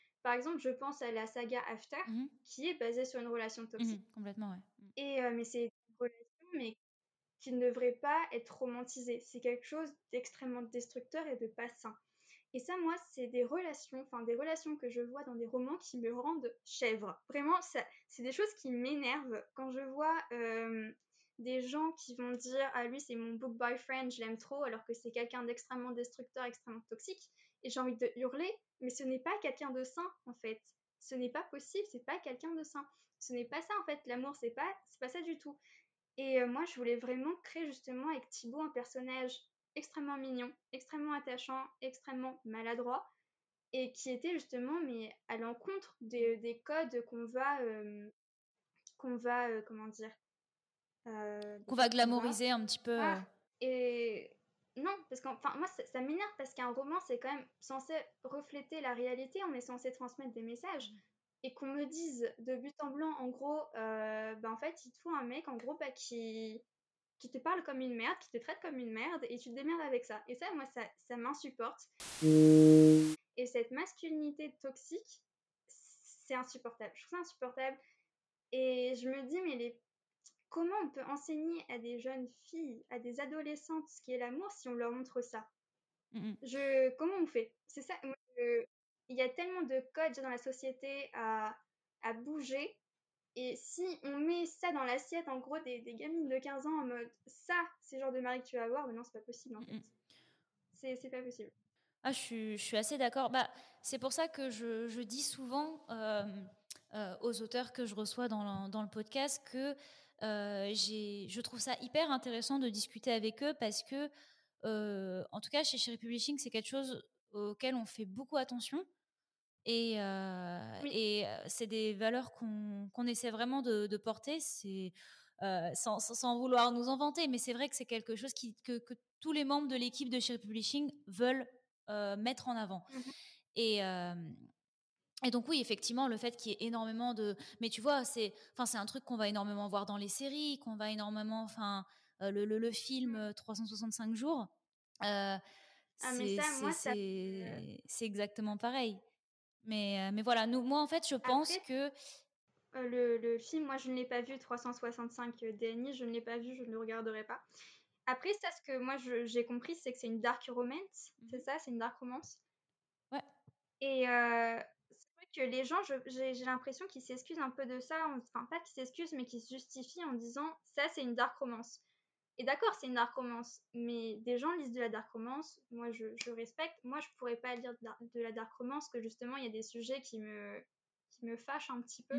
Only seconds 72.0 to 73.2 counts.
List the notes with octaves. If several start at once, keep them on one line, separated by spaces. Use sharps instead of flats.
D#3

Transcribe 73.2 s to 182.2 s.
Et cette masculinité toxique, c'est insupportable. Je trouve ça insupportable. Et je me dis, mais les... comment on peut enseigner à des jeunes filles, à des adolescentes ce qui est l'amour si on leur montre ça? Je... Comment on fait? C'est ça. Il y a tellement de codes dans la société à, à bouger. Et si on met ça dans l'assiette, en gros, des, des, gamines de 15 ans en mode ça, c'est le genre de mari que tu vas avoir, mais non, c'est pas possible en fait. C'est pas possible. Ah, je suis, je suis assez d'accord. Bah, c'est pour ça que je, je dis souvent euh, euh, aux auteurs que je reçois dans le, dans le podcast que je trouve ça hyper intéressant de discuter avec eux parce que, euh, en tout cas, chez Cherry Publishing, c'est quelque chose auquel on fait beaucoup attention. Et, euh, Oui. et euh, c'est des valeurs qu'on essaie vraiment de, de porter. C'est euh, sans, sans- sans vouloir nous en vanter, mais c'est vrai que c'est quelque chose qui, que, que tous les membres de l'équipe de Cherry Publishing veulent euh, mettre en avant. Et, euh, et donc oui, effectivement, le fait qu'il y ait énormément de... Mais tu vois, c'est enfin, c'est un truc qu'on va énormément voir dans les séries, qu'on va énormément... Enfin, euh, le, le, le film euh, 365 jours, euh, Ah, c'est ça, exactement pareil. Mais, euh, mais voilà, nous, moi, en fait, je pense Après, que... euh, le, le film, moi, je ne l'ai pas vu, 365 DNI, je ne l'ai pas vu, je ne le regarderai pas. Après, ça, ce que moi, j'ai compris, c'est que c'est une dark romance. C'est ça, c'est une dark romance? Ouais. Et euh, que les gens, j'ai l'impression qu'ils s'excusent un peu de ça. en- Enfin, pas qu'ils s'excusent, mais qu'ils se justifient en disant ça, c'est une dark romance. Et d'accord, c'est une dark romance, mais des gens lisent de la dark romance. Moi, je, je respecte. Moi, je pourrais pas lire de la, dark romance, que justement, il y a des sujets qui me, qui me fâchent un petit peu.